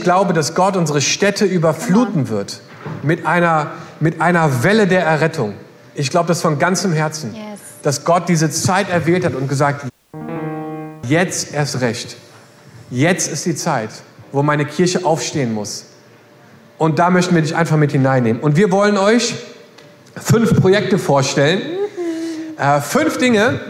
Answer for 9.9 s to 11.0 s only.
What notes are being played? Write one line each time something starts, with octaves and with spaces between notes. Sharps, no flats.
D#3
A#3
E3
D#3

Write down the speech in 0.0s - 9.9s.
glaube, dass Gott unsere Städte überfluten wird mit einer, mit einer Welle der Errettung. Ich glaube das von ganzem Herzen. Dass Gott diese Zeit erwählt hat und gesagt,